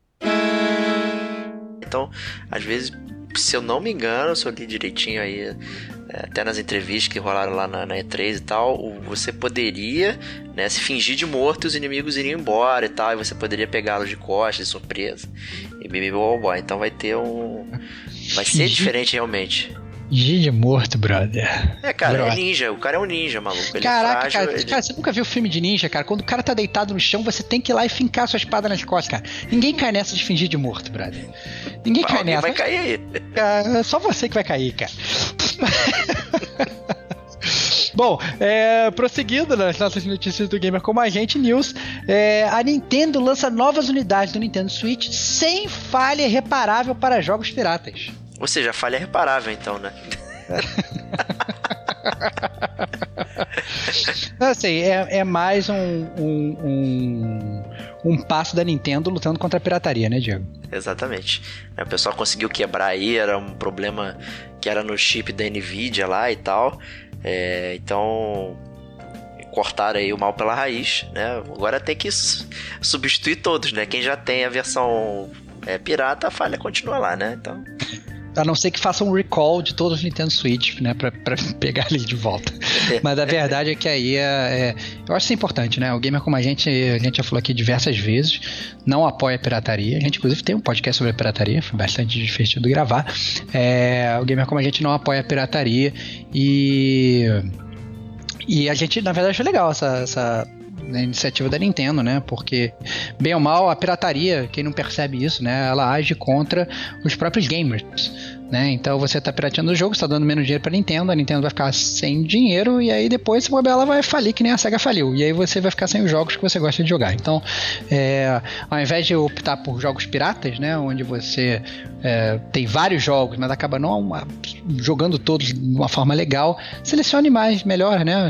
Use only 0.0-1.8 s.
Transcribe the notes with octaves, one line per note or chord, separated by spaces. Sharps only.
G#3 A3 E4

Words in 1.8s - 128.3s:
Então, às vezes se eu não me engano, se eu li direitinho aí, é, até nas entrevistas que rolaram lá na, na, E3 e tal, você poderia né, se fingir de morto e os inimigos iriam embora e tal, e você poderia pegá-los de costas, de surpresa. E bibi Então vai ter um. Vai ser diferente realmente. Gigi morto, brother. É, cara, brother. é ninja. O cara é um ninja, maluco. Ele é Caraca, é frágil, cara, ele... cara, você nunca viu filme de ninja, cara? Quando o cara tá deitado no chão, você tem que ir lá e fincar sua espada nas costas, cara. Ninguém cai nessa de fingir de morto, brother. Ninguém cai nessa. vai cair aí. É, só você que vai cair, cara. Bom, é, prosseguindo nas nossas notícias do Gamer Como a Gente News, é, a Nintendo lança novas unidades do Nintendo Switch sem falha irreparável para jogos piratas. Ou seja, a falha é reparável então, né? assim, é, é mais um, um, um, um, passo da Nintendo lutando contra a pirataria, né, Diego? Exatamente. O pessoal conseguiu quebrar aí, era um problema que era no chip da Nvidia lá e tal. É, então cortaram aí o mal pela raiz, né? Agora tem que substituir todos, né? Quem já tem a versão é, pirata, a falha continua lá, né? Então a não ser que faça um recall de todos os Nintendo Switch, né? Pra, pra pegar ali de volta. Mas a verdade é que aí é, é, Eu acho isso importante, né? O gamer como a gente, a gente já falou aqui diversas vezes, não apoia a pirataria. A gente, inclusive, tem um podcast sobre a pirataria, foi bastante divertido gravar. É, o gamer como a gente não apoia a pirataria e. E a gente, na verdade, achou legal essa, essa na iniciativa da Nintendo, né? Porque, bem ou mal, a pirataria, quem não percebe isso, né? Ela age contra os próprios gamers né? Então você está pirateando o jogo, está dando menos dinheiro para Nintendo, a Nintendo vai ficar sem dinheiro e aí depois ela vai falir que nem a Sega faliu. E aí você vai ficar sem os jogos que você gosta de jogar. Então, é, ao invés de optar por jogos piratas, né, onde você é, tem vários jogos, mas acaba não jogando todos de uma forma legal, selecione mais, melhor, né?